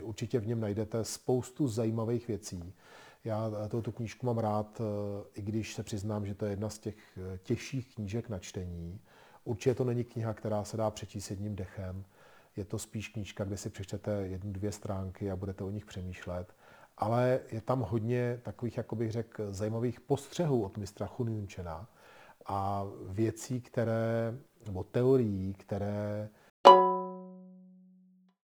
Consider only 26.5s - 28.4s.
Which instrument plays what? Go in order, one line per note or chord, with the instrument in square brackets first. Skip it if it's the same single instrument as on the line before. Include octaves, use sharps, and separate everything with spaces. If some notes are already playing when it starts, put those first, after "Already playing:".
[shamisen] F#3 B5